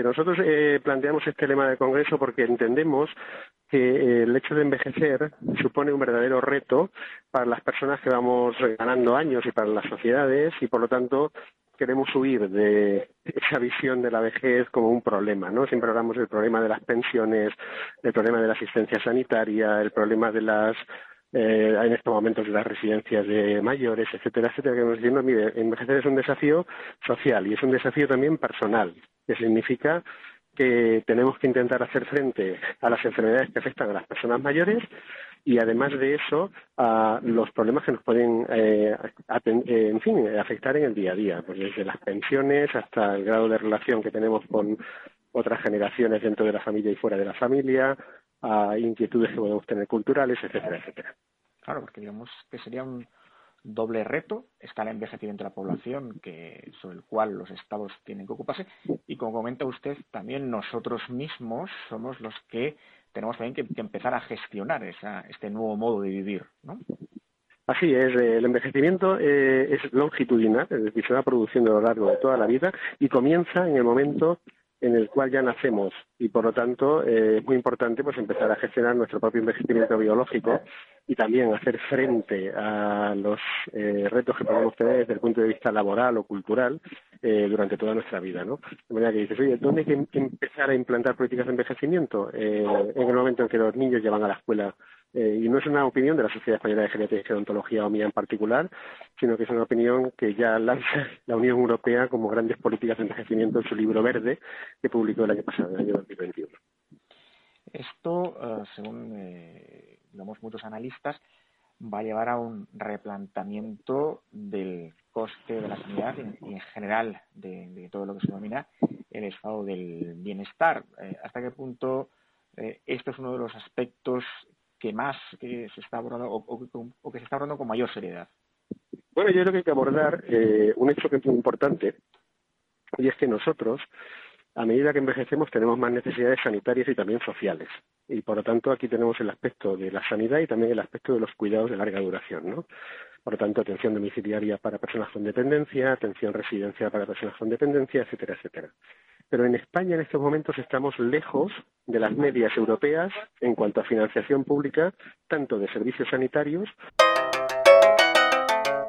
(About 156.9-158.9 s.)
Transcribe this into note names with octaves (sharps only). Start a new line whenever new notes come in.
E3 C5 D#5
C3
C3
C3
C3 C#5 E5
G#3
E3 D#5 F#5
C4 D#5 F#5
C4
A3
C#3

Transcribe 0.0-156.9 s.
Nosotros eh, planteamos este lema de Congreso porque entendemos que eh, el hecho de envejecer supone un verdadero reto para las personas que vamos ganando años y para las sociedades y por lo tanto queremos huir de esa visión de la vejez como un problema, ¿no? Siempre hablamos del problema de las pensiones, el problema de la asistencia sanitaria, el problema de las eh, en estos momentos de las residencias de mayores, etcétera, etcétera, que nos diciendo, mire, envejecer es un desafío social y es un desafío también personal, que significa que tenemos que intentar hacer frente a las enfermedades que afectan a las personas mayores y además de eso a los problemas que nos pueden eh, eh, en fin afectar en el día a día pues desde las pensiones hasta el grado de relación que tenemos con otras generaciones dentro de la familia y fuera de la familia a inquietudes que podemos tener culturales etcétera etcétera. Claro porque digamos que sería un doble reto está el envejecimiento de la población que sobre el cual los estados tienen que ocuparse y como comenta usted también nosotros mismos somos los que tenemos también que, empezar a gestionar esa, este nuevo modo de vivir, ¿no? Así es, el envejecimiento eh, es longitudinal, es decir, se va produciendo a lo largo de toda la vida y comienza en el momento en el cual ya nacemos y por lo tanto eh, es muy importante pues empezar a gestionar nuestro propio envejecimiento biológico y también hacer frente a los eh, retos que podemos tener desde el punto de vista laboral o cultural eh, durante toda nuestra vida, ¿no? De manera que dices, oye, ¿dónde hay que em-, empezar a implantar políticas de envejecimiento? en el momento en que los niños llevan a la escuela eh, y no es una opinión de la Sociedad Española de Geriatría y Gerontología o mía en particular, sino que es una opinión que ya lanza la Unión Europea como grandes políticas de envejecimiento en su libro verde que publicó el año pasado, el año 2021. Esto, eh, según eh, digamos muchos analistas, va a llevar a un replanteamiento del coste de la sanidad y, en general de, todo lo que se denomina el estado del bienestar. ¿Hasta qué punto esto es uno de los aspectos que más que se está abordando o, que se está abordando con mayor seriedad? Bueno, yo creo que hay que abordar eh, un hecho que es muy importante y es que nosotros, a medida que envejecemos, tenemos más necesidades sanitarias y también sociales. Y por lo tanto, aquí tenemos el aspecto de la sanidad y también el aspecto de los cuidados de larga duración, ¿no? Por lo tanto, atención domiciliaria para personas con dependencia, atención residencial para personas con dependencia, etcétera, etcétera pero en España en estos momentos estamos lejos de las medias europeas en cuanto a financiación pública, tanto de servicios sanitarios